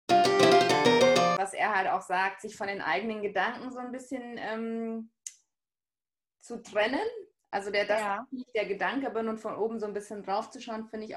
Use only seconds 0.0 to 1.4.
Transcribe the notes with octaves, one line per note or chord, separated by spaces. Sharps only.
G2 F4
G2 G4
F3 E4
F3 F4
G4
D3 A4
E2 A#4
E2 C5
F3 D5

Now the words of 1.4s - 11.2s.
was er halt auch sagt, sich von den eigenen Gedanken so ein bisschen ähm, zu trennen. Also der, dass ja. ich der Gedanke bin und von oben so ein bisschen drauf zu schauen, finde ich